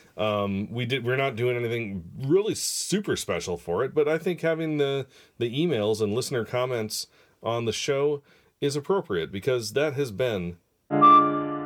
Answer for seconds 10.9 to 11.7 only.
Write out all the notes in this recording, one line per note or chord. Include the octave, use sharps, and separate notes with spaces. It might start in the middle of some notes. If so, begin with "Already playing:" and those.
Already playing: D3 G#3 D4 F4
D6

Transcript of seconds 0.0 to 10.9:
Um, we did. We're not doing anything really super special for it, but I think having the the emails and listener comments on the show is appropriate because that has been